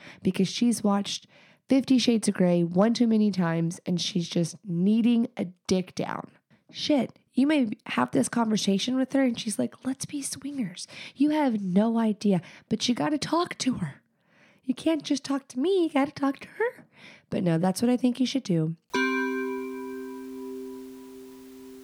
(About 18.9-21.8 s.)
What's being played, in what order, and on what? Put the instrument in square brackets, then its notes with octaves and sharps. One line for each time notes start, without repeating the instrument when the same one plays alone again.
[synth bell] C4 G4 B5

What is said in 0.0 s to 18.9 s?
because she's watched Fifty Shades of Grey one too many times and she's just needing a dick down. Shit, you may have this conversation with her and she's like, let's be swingers. You have no idea, but you got to talk to her. You can't just talk to me, you got to talk to her. But no, that's what I think you should do.